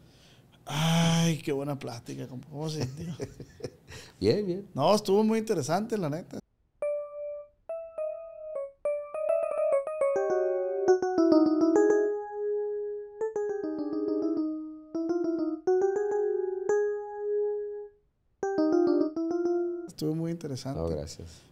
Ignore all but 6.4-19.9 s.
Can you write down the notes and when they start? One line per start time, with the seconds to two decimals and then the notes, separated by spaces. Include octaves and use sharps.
6.82 D5
7.69 E5
7.98 D#5
8.55 C#5
8.85 D5
9.14 D#5
9.29 E5
9.43 D#5
9.51 D5
9.58 D#5
9.72 C#5
9.87 D#5
10.01 C#5
10.16 G4
10.30 F#4
10.88 F#4
11.02 F#4
11.18 E4
11.32 D#4
11.46 D#4
11.61 E4
11.76 G#4
11.90 G#4
13.21 A4
13.36 G#4
13.49 G4
13.64 D#4
13.79 D4
13.93 D#4
14.08 D#4
14.22 E4
14.37 D#4
14.95 E4
15.09 F4
15.24 E4
15.39 D#4
15.67 F#4
15.82 G4
15.96 G#4
16.11 G#4
16.69 G#4
18.43 G4
18.58 D#4
18.72 F4
18.87 D4
19.01 D#4
19.16 E4
19.31 F4
19.45 F4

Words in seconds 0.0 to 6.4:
Ay, qué buena plática. compa. ¿Cómo se sintió? Bien, bien. No, estuvo muy interesante, la neta.